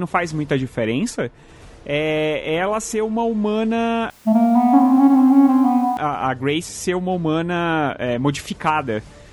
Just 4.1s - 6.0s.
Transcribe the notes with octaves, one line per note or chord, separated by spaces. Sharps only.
A3
A#3
B3
C#4
C4
C#4
C#4
C4
C#4
C4
B3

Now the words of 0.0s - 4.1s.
não faz muita diferença? É ela ser uma humana.